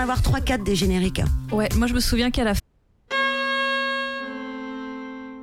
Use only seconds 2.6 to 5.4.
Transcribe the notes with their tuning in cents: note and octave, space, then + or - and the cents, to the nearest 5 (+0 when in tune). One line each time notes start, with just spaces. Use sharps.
B3 +0 C#5 -30
A3 +0 C4 +0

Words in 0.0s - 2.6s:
avoir 3-4 des génériques. Ouais, moi je me souviens qu'à la